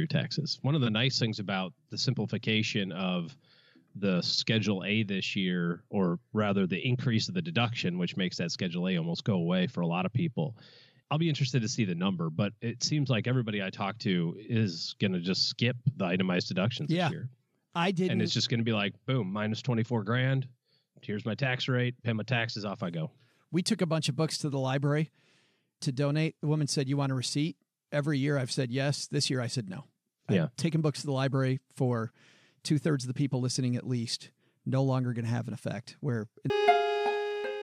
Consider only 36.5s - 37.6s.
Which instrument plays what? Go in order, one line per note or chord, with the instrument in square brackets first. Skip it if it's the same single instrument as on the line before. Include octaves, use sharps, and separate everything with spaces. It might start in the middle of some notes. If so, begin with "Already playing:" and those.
Already playing: [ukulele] G4 [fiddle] G#4
[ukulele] F5
G#5
C5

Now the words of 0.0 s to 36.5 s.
your taxes. One of the nice things about the simplification of the Schedule A this year, or rather the increase of the deduction, which makes that Schedule A almost go away for a lot of people. I'll be interested to see the number, but it seems like everybody I talk to is going to just skip the itemized deductions Yeah. this year. I didn't And it's just going to be like, boom, minus 24 grand. Here's my tax rate, pay my taxes, off I go. we took a bunch of books to the library to donate. The woman said, You want a receipt? Every year I've said yes. This year I said no. Yeah. I've taken books to the library for two thirds of the people listening at least. No longer going to have an effect where in